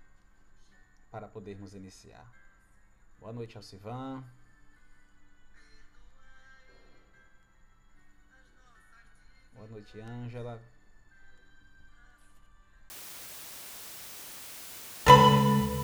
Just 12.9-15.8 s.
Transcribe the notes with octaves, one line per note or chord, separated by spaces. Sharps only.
D2 C#3 G#3 A4 B4 B5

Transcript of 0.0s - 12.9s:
para podermos iniciar. Boa noite, Alcivan. Boa noite, Ângela.